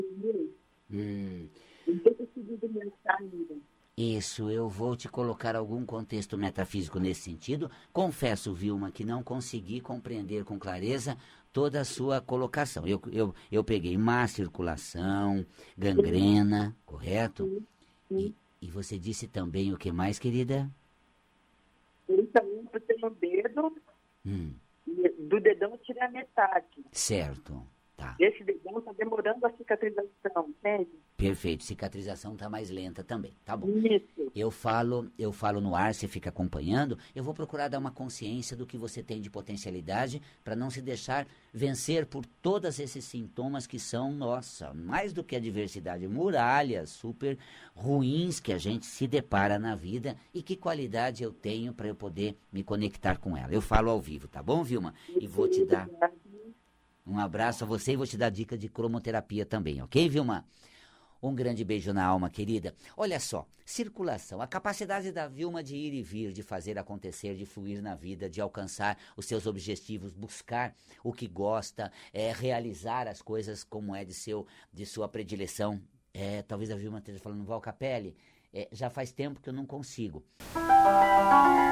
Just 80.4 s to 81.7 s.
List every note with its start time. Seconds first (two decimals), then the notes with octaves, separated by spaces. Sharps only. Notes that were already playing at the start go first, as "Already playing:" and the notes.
80.55 E4
80.69 G5
80.85 G3
81.01 B5
81.17 G3
81.31 C#4
81.44 F4
81.57 B5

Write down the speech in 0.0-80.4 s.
em mim? Hum. Eu não estou conseguindo pensar ainda. Isso, eu vou te colocar algum contexto metafísico nesse sentido. Confesso, Vilma, que não consegui compreender com clareza toda a sua colocação. Eu, eu, eu peguei má circulação, gangrena, correto? E, e você disse também o que mais, querida? Eu tenho um dedo, Hum, do dedão a metade. certo. Tá. Esse dedão está demorando a cicatrização, entende? Perfeito. Cicatrização está mais lenta também. Tá bom. Isso. Eu falo, eu falo no ar, você fica acompanhando. Eu vou procurar dar uma consciência do que você tem de potencialidade para não se deixar vencer por todos esses sintomas que são, nossa, mais do que adversidade, muralhas super ruins que a gente se depara na vida e que qualidade eu tenho para eu poder me conectar com ela. Eu falo ao vivo, tá bom, Vilma? E vou te dar um abraço a você e vou te dar dica de cromoterapia também, ok, Vilma? Um grande beijo na alma, querida. Olha só, circulação, a capacidade da Vilma de ir e vir, de fazer acontecer, de fluir na vida, de alcançar os seus objetivos, buscar o que gosta, é, realizar as coisas como é de, seu, de sua predileção. É, talvez a Vilma esteja falando, Val Capelli, é, já faz tempo que eu não consigo.